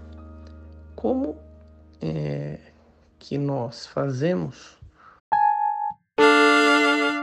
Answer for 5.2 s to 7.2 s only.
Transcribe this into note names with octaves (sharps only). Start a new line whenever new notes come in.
G#5 A5
D4 A4 F5